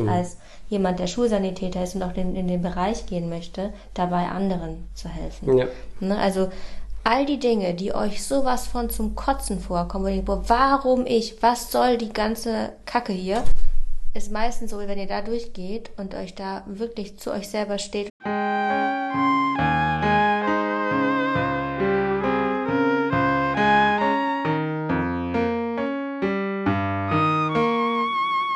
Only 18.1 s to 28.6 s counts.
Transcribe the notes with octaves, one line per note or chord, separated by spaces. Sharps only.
G#3 G5
C#4
C#3 C6
D#2 G#5
G#3 G#5
D#4 C5
C#3
C#2
G3 G4
C4 G#4
C#3 A#4
C#2 C5
G#3 G#5
C#4 A#5
D#3
F2
A#3
C#4
G3
G2
D#3 D#6
A#3 C#6